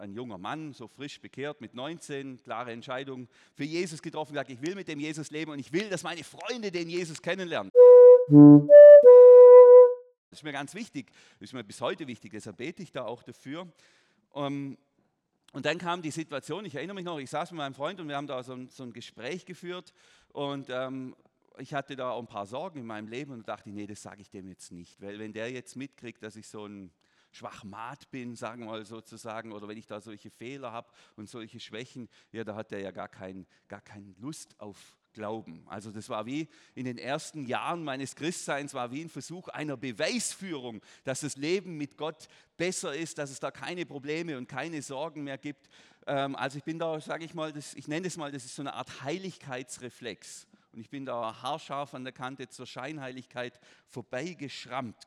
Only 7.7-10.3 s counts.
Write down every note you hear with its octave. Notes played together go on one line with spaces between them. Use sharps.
B4
D3
D5
B4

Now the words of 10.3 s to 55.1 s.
Das ist mir ganz wichtig, das ist mir bis heute wichtig, deshalb bete ich da auch dafür. Ähm, und dann kam die Situation, ich erinnere mich noch, ich saß mit meinem Freund und wir haben da so ein, so ein Gespräch geführt und ähm, ich hatte da auch ein paar Sorgen in meinem Leben und dachte, nee, das sage ich dem jetzt nicht, weil wenn der jetzt mitkriegt, dass ich so ein Schwachmat bin, sagen wir mal sozusagen, oder wenn ich da solche Fehler habe und solche Schwächen, ja, da hat der ja gar, kein, gar keine Lust auf Glauben. Also das war wie in den ersten Jahren meines Christseins, war wie ein Versuch einer Beweisführung, dass das Leben mit Gott besser ist, dass es da keine Probleme und keine Sorgen mehr gibt. Ähm, also ich bin da, sage ich mal, das, ich nenne es mal, das ist so eine Art Heiligkeitsreflex. Und ich bin da haarscharf an der Kante zur Scheinheiligkeit vorbeigeschrammt.